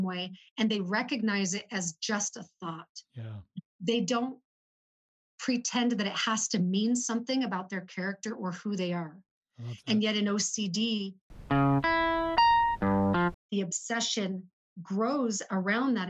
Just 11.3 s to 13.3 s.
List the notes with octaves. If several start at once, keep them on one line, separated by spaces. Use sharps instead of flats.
C#3
E4
A#5
G2
F3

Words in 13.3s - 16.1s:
the obsession grows around that.